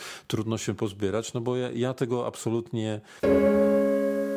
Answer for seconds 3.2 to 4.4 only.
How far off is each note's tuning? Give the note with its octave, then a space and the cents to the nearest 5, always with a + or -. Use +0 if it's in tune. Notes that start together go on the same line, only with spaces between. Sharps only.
G#3 +0 C#4 +0 C#5 -25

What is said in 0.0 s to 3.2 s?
trudno się pozbierać, no bo ja, ja tego absolutnie